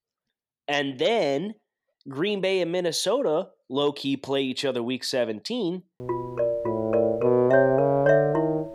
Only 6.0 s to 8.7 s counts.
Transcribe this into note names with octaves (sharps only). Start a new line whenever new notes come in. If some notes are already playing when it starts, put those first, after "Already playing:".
Already playing: B2
F4
A#4 D5
A2 F4
A#4 D5
B2 A#4
C3 C#5 E5
C#3 A#4
D3 C#5 E5
D#3 E4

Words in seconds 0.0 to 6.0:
And then Green Bay and Minnesota low key play each other week 17,